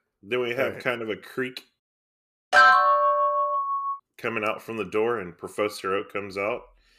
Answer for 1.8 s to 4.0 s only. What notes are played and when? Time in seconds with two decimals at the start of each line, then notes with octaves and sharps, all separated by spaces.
2.53 D5 F#5 C6 E6 G6
2.72 C#6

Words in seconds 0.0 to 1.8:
Then we have Alright. kind of a creak